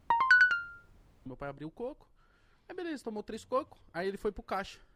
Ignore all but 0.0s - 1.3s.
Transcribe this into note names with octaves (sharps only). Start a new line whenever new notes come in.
A#5
C6
F#6
F#6
F6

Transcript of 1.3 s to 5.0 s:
Meu pai abriu o coco. Aí beleza, tomou três cocos. Aí ele foi pro caixa.